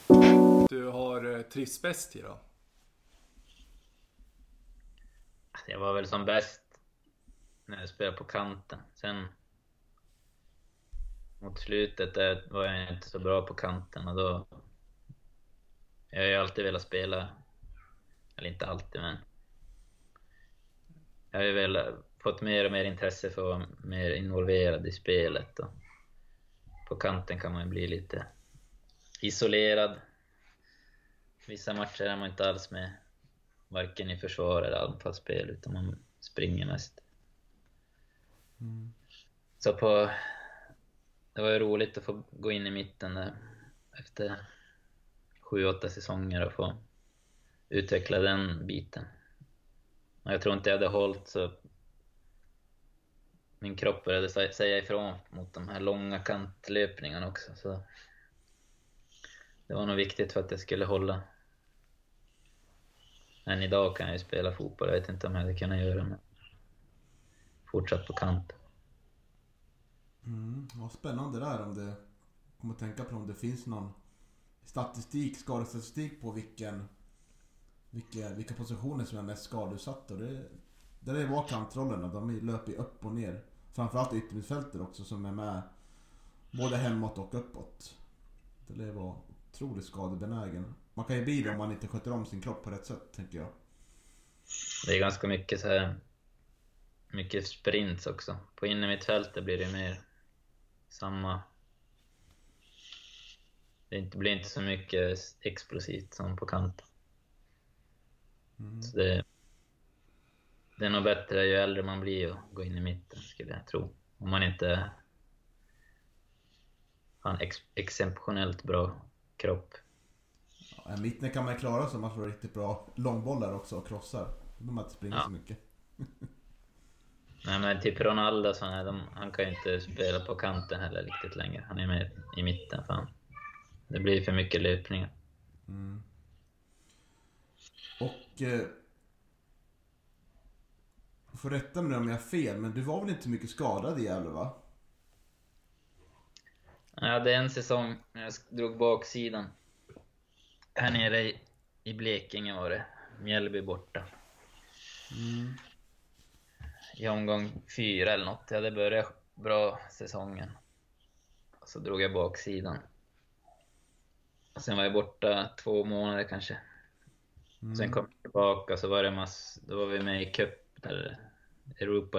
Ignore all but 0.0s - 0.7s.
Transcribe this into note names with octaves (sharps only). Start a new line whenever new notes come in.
F#3 B3 D4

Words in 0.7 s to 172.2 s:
du har eh, trivts trivs bäst i då? Alltså, jag var väl som bäst när jag spelade på kanten. Sen mot slutet där var jag inte så bra på kanten och då... Jag har ju alltid velat spela, eller inte alltid men... Jag har ju velat, fått mer och mer intresse för att vara mer involverad i spelet och på kanten kan man ju bli lite isolerad. Vissa matcher är man inte alls med varken i försvar eller anfallsspel, utan man springer mest. Så på... Det var ju roligt att få gå in i mitten där efter sju, åtta säsonger och få utveckla den biten. Och jag tror inte jag hade hållit så... Min kropp började säga ifrån mot de här långa kantlöpningarna också, så... Det var nog viktigt för att jag skulle hålla än idag kan jag ju spela fotboll, jag vet inte om jag hade kunnat göra det. Fortsatt på kant. Mm, vad spännande där om det... Kommer att tänka på om det finns någon statistik, skadestatistik på vilken... Vilka, vilka positioner som är mest skadeutsatta. Och det, där det var kantrollerna, de löper ju upp och ner. Framförallt yttermittfältet också som är med både hemåt och uppåt. Det lär vara otroligt skadebenägen. Man kan ju bli det om man inte sköter om sin kropp på rätt sätt, tänker jag. Det är ganska mycket så här mycket sprints också. På innermittfältet blir det mer samma... Det blir inte så mycket explosivt som på kanten. Så det, det är nog bättre ju äldre man blir att gå in i mitten, skulle jag tro. Om man inte har en ex, exceptionellt bra kropp. Ja, mitten kan man ju klara sig om man får riktigt bra långbollar också och krossar. Då behöver man inte springa Ja. så mycket. Nej men typ Ronaldo så här, de, han kan ju inte spela på kanten heller riktigt längre. Han är med i mitten fan. Det blir för mycket löpningar. Och... Eh, får rätta mig om jag har fel, men du var väl inte mycket skadad i Gävle va? Jag hade en säsong när jag drog baksidan här nere i, i Blekinge var det. Mjällby borta. I omgång fyra eller något. Jag hade börjat bra säsongen. Så drog jag baksidan. Och sen var jag borta två månader kanske. Sen kom jag tillbaka så var det mass... Då var vi med i Cup, eller Europa